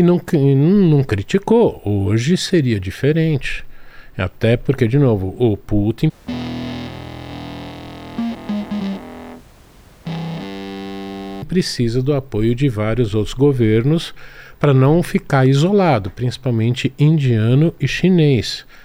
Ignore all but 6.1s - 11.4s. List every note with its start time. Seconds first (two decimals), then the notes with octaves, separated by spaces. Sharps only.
6.28 E2 B2 B3
8.18 A#3
8.49 G#3
8.71 G#3
8.81 G3
10.06 G2 E3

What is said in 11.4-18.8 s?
precisa do apoio de vários outros governos para não ficar isolado, principalmente indiano e chinês.